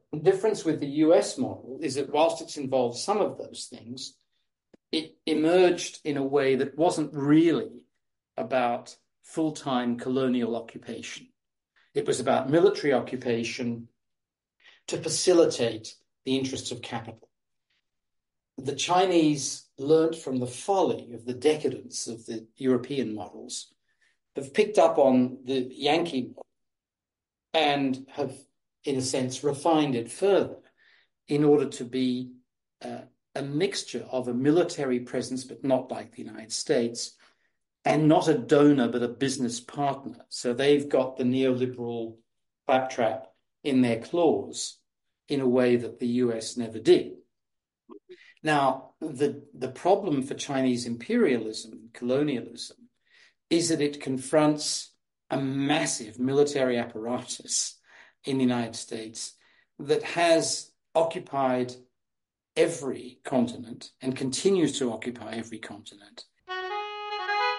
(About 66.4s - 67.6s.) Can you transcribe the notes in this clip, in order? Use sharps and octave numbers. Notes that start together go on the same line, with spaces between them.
F#4
F#4
G#4
G#4
F#4
G#4
B4